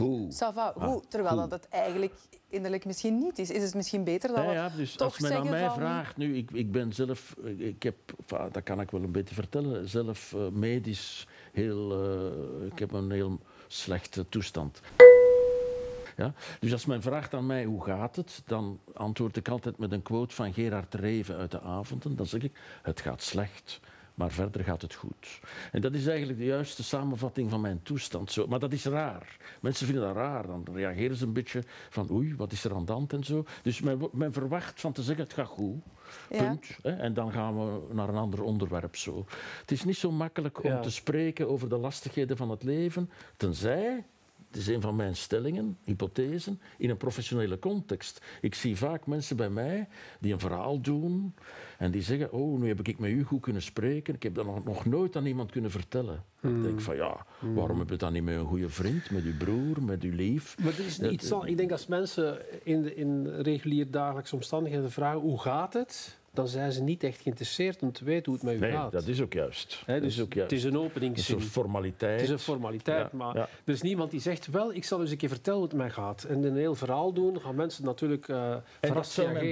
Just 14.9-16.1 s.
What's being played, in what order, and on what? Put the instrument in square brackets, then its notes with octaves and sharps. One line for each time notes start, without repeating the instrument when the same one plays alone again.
[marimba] B4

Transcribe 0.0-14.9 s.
Goed. Sava, hoe? Terwijl goed. dat het eigenlijk innerlijk misschien niet is. Is het misschien beter dat ja, we ja, dus toch als men aan mij van... vraagt, nu, ik, ik ben zelf, ik heb, dat kan ik wel een beetje vertellen, zelf uh, medisch heel, uh, ik heb een heel slechte toestand.